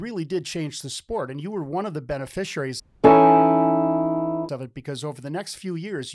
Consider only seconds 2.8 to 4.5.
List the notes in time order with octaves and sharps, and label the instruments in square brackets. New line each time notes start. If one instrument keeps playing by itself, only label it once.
[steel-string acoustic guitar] E3 C#4 D#4 E4 A4 G#5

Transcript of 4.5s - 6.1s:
of it because over the next few years,